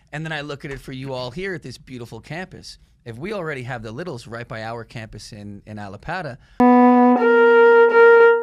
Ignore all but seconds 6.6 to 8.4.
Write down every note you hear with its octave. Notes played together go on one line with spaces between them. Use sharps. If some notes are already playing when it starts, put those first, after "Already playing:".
Already playing: B3
A#4
A#4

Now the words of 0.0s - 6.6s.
And then I look at it for you all here at this beautiful campus. If we already have the littles right by our campus in in Allapattah,